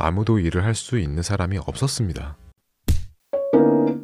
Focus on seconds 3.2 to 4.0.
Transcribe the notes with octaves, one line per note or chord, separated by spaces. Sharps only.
C#5
D3 A#3 B3 C#4 D#4 E4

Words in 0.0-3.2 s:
아무도 일을 할수 있는 사람이 없었습니다.